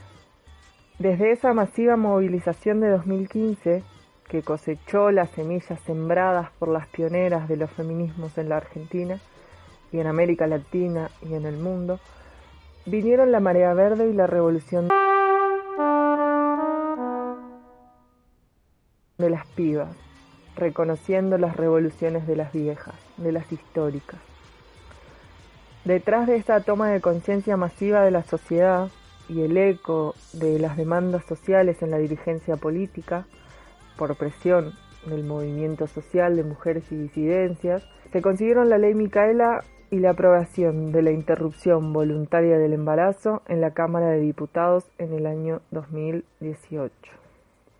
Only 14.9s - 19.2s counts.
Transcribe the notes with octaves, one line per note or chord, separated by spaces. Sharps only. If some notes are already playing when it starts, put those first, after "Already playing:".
Already playing: G4
D4
D4
D#4
B3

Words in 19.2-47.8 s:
de las pibas, reconociendo las revoluciones de las viejas, de las históricas. Detrás de esta toma de conciencia masiva de la sociedad y el eco de las demandas sociales en la dirigencia política, por presión del movimiento social de mujeres y disidencias, se consiguieron la ley Micaela y la aprobación de la interrupción voluntaria del embarazo en la Cámara de Diputados en el año 2018.